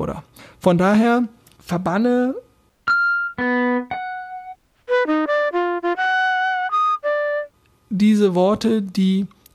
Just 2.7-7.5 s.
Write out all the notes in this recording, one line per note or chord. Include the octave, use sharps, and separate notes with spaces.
F6
B3
F#5
B4
D#4
D5
F4
F4
F#5
D#6
D5